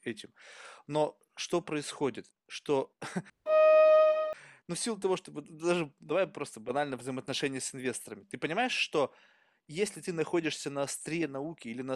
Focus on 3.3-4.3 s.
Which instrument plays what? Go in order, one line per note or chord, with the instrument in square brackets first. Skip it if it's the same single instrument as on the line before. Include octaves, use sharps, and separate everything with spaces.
[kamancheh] D#5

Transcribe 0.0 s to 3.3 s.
этим. Но что происходит? Что,